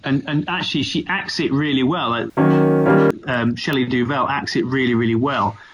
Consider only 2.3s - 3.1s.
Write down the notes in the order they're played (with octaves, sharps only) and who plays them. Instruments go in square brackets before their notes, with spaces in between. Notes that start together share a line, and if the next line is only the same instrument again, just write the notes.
[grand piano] D#3 F#3 A#3 C#4
D#3 G3 A#3 C#4 F4